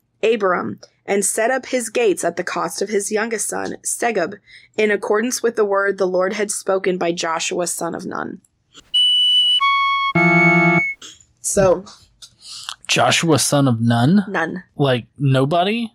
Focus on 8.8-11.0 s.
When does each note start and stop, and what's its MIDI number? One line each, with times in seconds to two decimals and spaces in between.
8.94 9.58 102
9.61 10.10 85
10.15 10.78 52
10.15 10.78 53
10.15 10.90 97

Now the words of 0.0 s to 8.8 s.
Abram, and set up his gates at the cost of his youngest son, Segub, in accordance with the word the Lord had spoken by Joshua son of Nun.